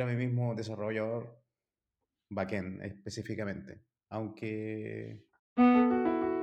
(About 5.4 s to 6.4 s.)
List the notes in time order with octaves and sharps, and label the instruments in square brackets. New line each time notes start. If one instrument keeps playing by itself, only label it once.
[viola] B3 [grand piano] F#5
[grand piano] A4
F#4
E4
F#4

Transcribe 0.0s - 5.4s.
a mí mismo desarrollador backend específicamente, aunque